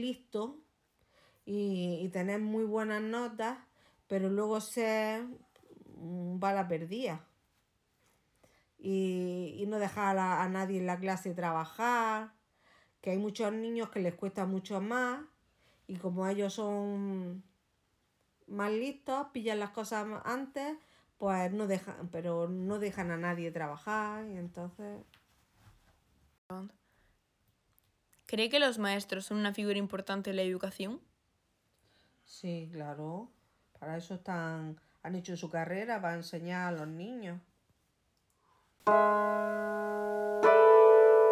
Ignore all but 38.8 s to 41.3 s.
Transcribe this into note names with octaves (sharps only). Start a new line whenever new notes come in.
G#3 E5
A4 B4 D5 E5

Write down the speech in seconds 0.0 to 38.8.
listo y, tener muy buenas notas, pero luego ser bala perdida. Y, y no dejar a, a, nadie en la clase trabajar, que hay muchos niños que les cuesta mucho más y como ellos son más listos, pillan las cosas antes, pues no dejan, pero no dejan a nadie trabajar y entonces... ¿Cree que los maestros son una figura importante en la educación? Sí, claro. Para eso están, han hecho su carrera, para enseñar a los niños.